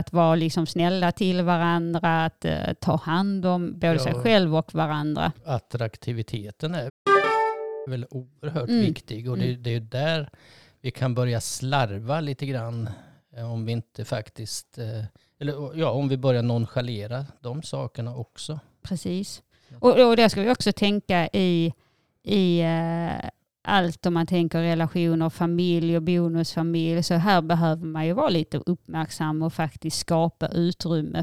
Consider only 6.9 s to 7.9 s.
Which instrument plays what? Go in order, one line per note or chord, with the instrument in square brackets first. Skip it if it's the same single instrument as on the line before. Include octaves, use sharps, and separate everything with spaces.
[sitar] G4
D5
A4